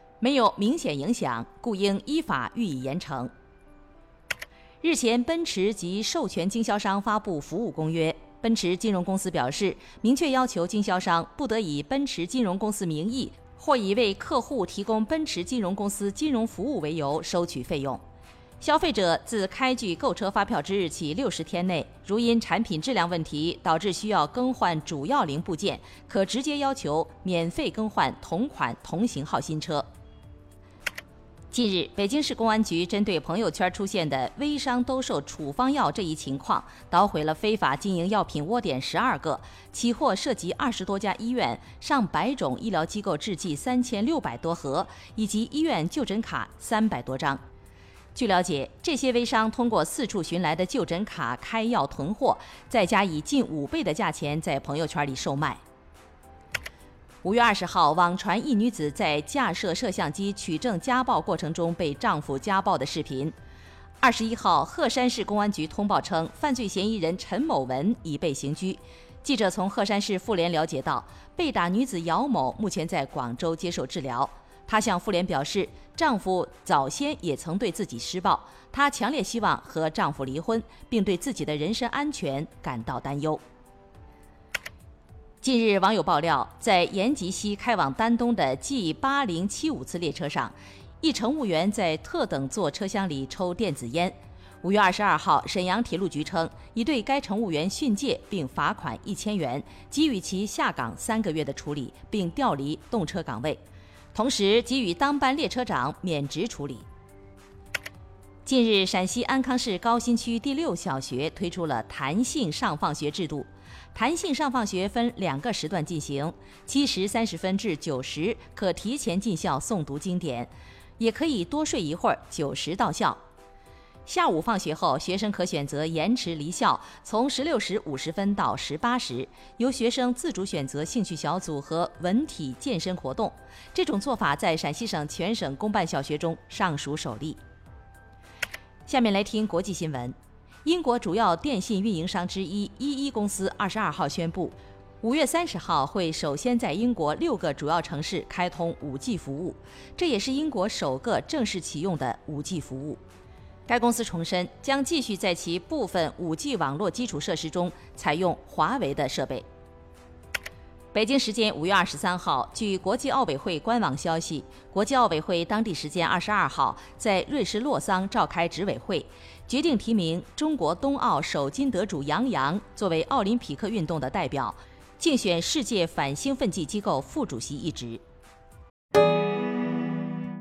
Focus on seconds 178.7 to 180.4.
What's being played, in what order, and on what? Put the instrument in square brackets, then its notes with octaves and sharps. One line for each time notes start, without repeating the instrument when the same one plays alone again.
[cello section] E3 G3 B3 [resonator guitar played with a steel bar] G#4 [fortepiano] D5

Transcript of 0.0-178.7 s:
没有明显影响，故应依法予以严惩。日前，奔驰及授权经销商发布服务公约。奔驰金融公司表示，明确要求经销商不得以奔驰金融公司名义或以为客户提供奔驰金融公司金融服务为由收取费用。消费者自开具购车发票之日起六十天内，如因产品质量问题导致需要更换主要零部件，可直接要求免费更换同款同型号新车。近日，北京市公安局针对朋友圈出现的微商兜售处方药这一情况，捣毁了非法经营药品窝点十二个，起获涉及二十多家医院、上百种医疗机构制剂三千六百多盒，以及医院就诊卡三百多张。据了解，这些微商通过四处寻来的就诊卡开药囤货，再加以近五倍的价钱在朋友圈里售卖。五月二十号，网传一女子在架设摄像机取证家暴过程中被丈夫家暴的视频。二十一号，鹤山市公安局通报称，犯罪嫌疑人陈某文已被刑拘。记者从鹤山市妇联了解到，被打女子姚某目前在广州接受治疗。她向妇联表示，丈夫早先也曾对自己施暴，她强烈希望和丈夫离婚，并对自己的人身安全感到担忧。近日，网友爆料，在延吉西开往丹东的 G 八零七五次列车上，一乘务员在特等座车厢里抽电子烟，五月二十二号，沈阳铁路局称已对该乘务员训诫并罚款一千元，给予其下岗三个月的处理，并调离动车岗位，同时给予当班列车长免职处理。近日，陕西安康市高新区第六小学推出了弹性上放学制度。弹性上放学分两个时段进行，七时三十分至九时可提前进校诵读经典，也可以多睡一会儿，九时到校。下午放学后，学生可选择延迟离校，从十六时五十分到十八时，由学生自主选择兴趣小组和文体健身活动。这种做法在陕西省全省公办小学中尚属首例。下面来听国际新闻。英国主要电信运营商之一一一公司二十二号宣布，五月三十号会首先在英国六个主要城市开通五 G 服务，这也是英国首个正式启用的五 G 服务。该公司重申，将继续在其部分五 G 网络基础设施中采用华为的设备。北京时间五月二十三号，据国际奥委会官网消息，国际奥委会当地时间二十二号在瑞士洛桑召开执委会，决定提名中国冬奥首金得主杨洋作为奥林匹克运动的代表，竞选世界反兴奋剂机构副主席一职。